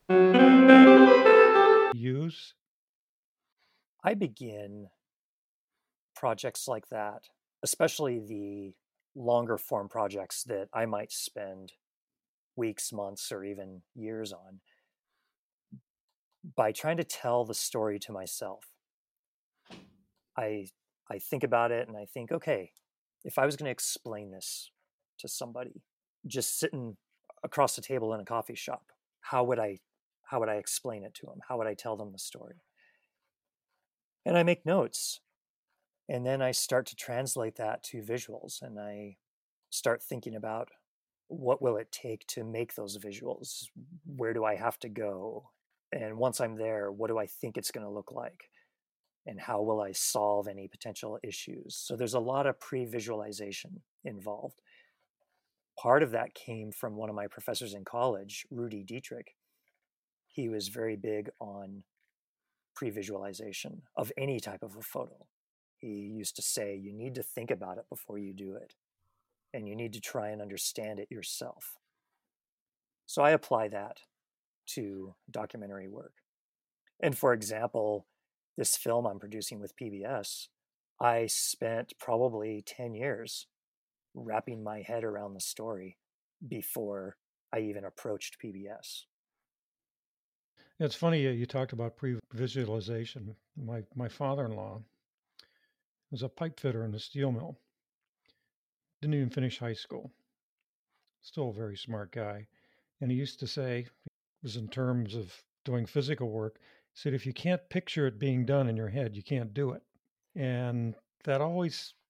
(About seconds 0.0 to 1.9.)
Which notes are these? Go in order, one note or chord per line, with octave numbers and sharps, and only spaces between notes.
F#3
B3
C4
C4
G4
C5
B4
A4
G4
A4